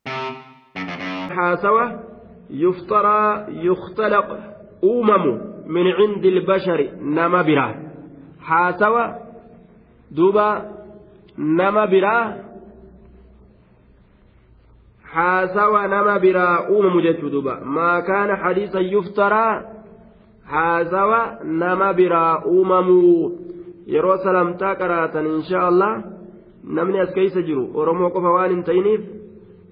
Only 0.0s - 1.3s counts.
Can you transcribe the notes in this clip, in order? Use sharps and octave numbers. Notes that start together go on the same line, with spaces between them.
C3
F#2
F2
F#2